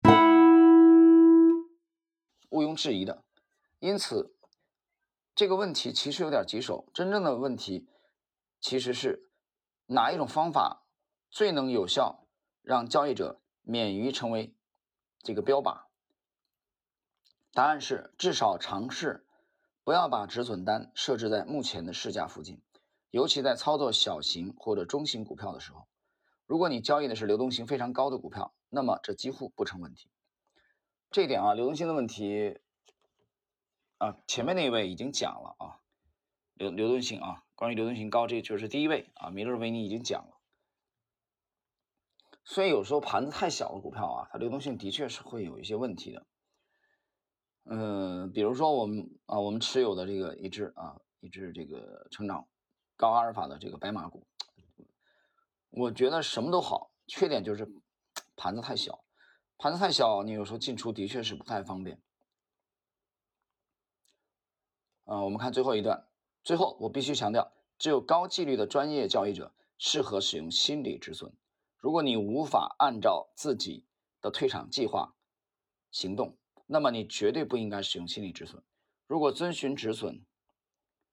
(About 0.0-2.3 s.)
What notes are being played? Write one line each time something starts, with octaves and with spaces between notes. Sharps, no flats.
E4 F#5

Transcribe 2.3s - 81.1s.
毋庸置疑的。因此，这个问题其实有点棘手。真正的问题。其实是哪一种方法最能有效让交易者免于成为这个标靶？答案是至少尝试不要把止损单设置在目前的市价附近，尤其在操作小型或者中型股票的时候。如果你交易的是流动性非常高的股票，那么这几乎不成问题。这一点啊，流动性的问题啊，前面那一位已经讲了啊。流流动性啊，关于流动性高，这就是第一位啊。米勒维尼已经讲了，所以有时候盘子太小的股票啊，它流动性的确是会有一些问题的。嗯，比如说我们啊，我们持有的这个一只啊，一只这个成长高阿尔法的这个白马股，我觉得什么都好，缺点就是盘子太小，盘子太小，你有时候进出的确是不太方便。啊，我们看最后一段。最后，我必须强调，只有高纪律的专业交易者适合使用心理止损。如果你无法按照自己的退场计划行动，那么你绝对不应该使用心理止损。如果遵循止损